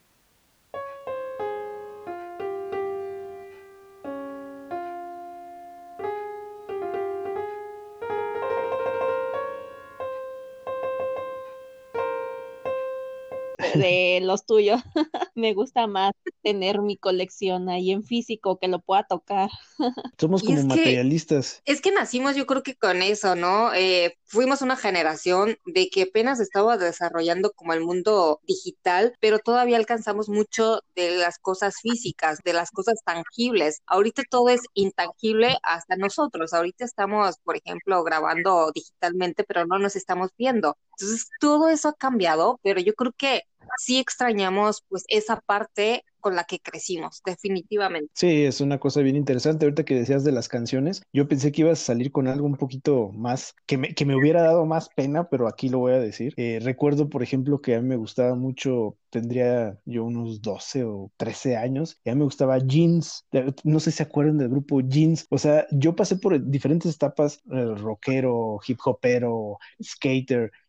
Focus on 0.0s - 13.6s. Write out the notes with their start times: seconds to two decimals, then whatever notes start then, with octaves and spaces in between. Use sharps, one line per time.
0.74 C#5
1.07 C5
1.39 G#4
2.07 F4
2.40 G4
2.72 G4
4.04 C#4
4.71 F4
5.99 G4
6.04 G#4
6.69 G4
6.82 F4
6.94 G4
7.25 G4
7.36 G#4
8.02 A#4
8.10 G#4
8.18 A#4
8.35 A#4
8.42 C5
8.50 A#4
8.57 C5
8.64 A#4
8.72 C5
8.79 A#4
8.86 C5
8.94 A#4
9.01 C5
9.08 A#4
9.34 C#5
10.00 C5
10.67 C5
10.83 C5
11.00 C5
11.16 C5
11.94 A#4
11.98 C5
12.65 C5
13.32 C5